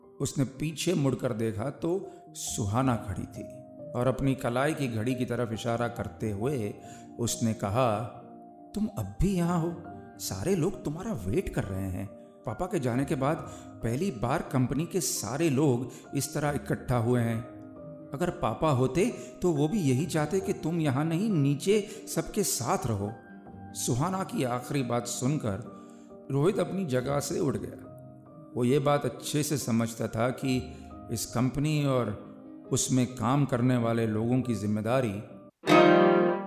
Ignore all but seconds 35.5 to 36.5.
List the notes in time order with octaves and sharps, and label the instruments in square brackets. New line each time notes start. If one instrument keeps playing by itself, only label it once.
[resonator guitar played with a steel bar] D#3 F3 D#4 [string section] G3 A#3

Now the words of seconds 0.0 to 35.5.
उसने पीछे मुड़कर देखा तो सुहाना खड़ी थी और अपनी कलाई की घड़ी की तरफ़ इशारा करते हुए उसने कहा, तुम अब भी यहाँ हो? सारे लोग तुम्हारा वेट कर रहे हैं। पापा के जाने के बाद पहली बार कंपनी के सारे लोग इस तरह इकट्ठा हुए हैं। अगर पापा होते तो वो भी यही चाहते कि तुम यहाँ नहीं, नीचे सबके साथ रहो। सुहाना की आखिरी बात सुनकर रोहित अपनी जगह से उठ गया। वो ये बात अच्छे से समझता था कि इस कंपनी और उसमें काम करने वाले लोगों की ज़िम्मेदारी